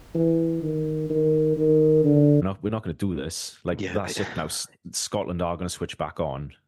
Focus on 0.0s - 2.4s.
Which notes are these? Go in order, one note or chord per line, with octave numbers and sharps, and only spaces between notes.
E3
D#3
D#3
D#3
D3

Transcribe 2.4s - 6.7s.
not we're not going to do this. Like Yeah, that's it now. Scotland are going to switch back on,